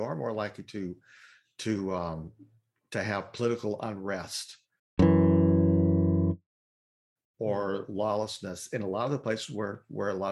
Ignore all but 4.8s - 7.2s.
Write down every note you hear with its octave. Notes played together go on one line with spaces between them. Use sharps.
F#2 E3